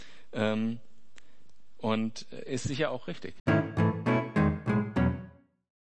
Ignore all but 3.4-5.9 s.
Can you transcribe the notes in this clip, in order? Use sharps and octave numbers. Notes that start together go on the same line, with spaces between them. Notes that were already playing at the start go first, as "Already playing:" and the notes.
G#2 D#3 A3 C#4 E4
G#2 E3 A3
B2 A3 C#4 E4
E2 D#3 G#3 D#4
B1 A2 G#3
E2 B2 F#3 C#4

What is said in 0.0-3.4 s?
ähm, und ist sicher auch richtig.